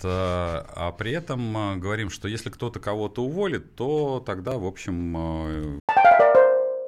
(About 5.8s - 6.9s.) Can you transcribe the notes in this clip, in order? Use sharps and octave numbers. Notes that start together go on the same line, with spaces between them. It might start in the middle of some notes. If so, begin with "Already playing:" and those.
A5
G5
F5
E5
A#4 D5
C5